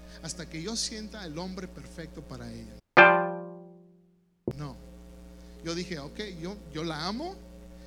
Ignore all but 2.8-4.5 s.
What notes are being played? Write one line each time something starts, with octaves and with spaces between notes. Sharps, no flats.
F3 G3 F4 D5 G5 A5